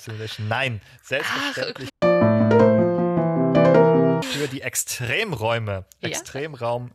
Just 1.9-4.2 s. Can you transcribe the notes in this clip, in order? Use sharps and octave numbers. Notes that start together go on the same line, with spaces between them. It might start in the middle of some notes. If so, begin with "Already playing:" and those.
F3 D5
A2
A2
A#4
A2 C5
F3
F3
E3
C3
E3 D5
C5
E3 A#4
C3